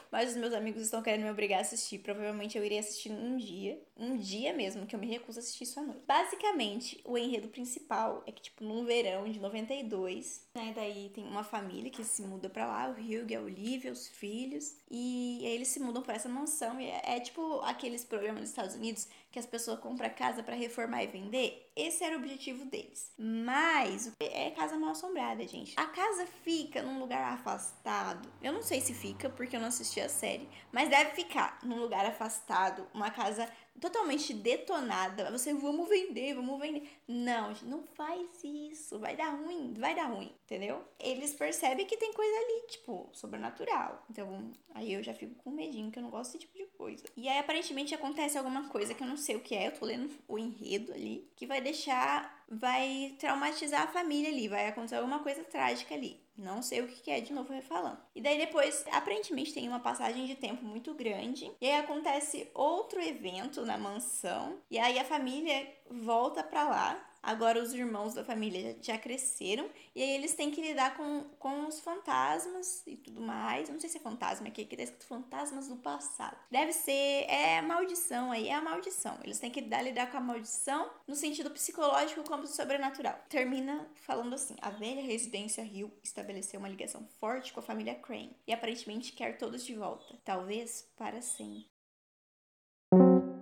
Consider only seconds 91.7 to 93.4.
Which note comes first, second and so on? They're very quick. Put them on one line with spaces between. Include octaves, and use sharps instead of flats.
F#3 F#4 C4